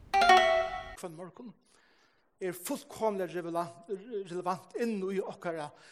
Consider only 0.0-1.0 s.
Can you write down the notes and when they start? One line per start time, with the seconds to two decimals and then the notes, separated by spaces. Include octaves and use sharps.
0.14 G4
0.21 F5
0.29 F#4
0.37 E5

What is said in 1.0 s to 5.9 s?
kvann morgen er fullkomlig relevant inn i okkara